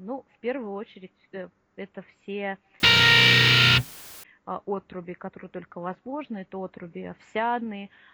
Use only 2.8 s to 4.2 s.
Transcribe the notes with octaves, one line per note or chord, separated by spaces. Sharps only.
B1 A#4